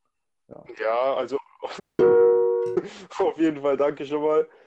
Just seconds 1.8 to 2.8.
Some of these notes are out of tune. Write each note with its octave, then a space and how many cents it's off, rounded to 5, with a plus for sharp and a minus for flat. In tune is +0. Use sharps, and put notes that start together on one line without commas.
F#4 +0 A#4 +25